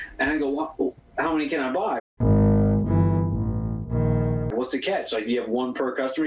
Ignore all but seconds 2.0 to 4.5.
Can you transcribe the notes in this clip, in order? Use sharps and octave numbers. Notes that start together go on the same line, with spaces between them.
G#1
G1 E3
A1
A#1 D#3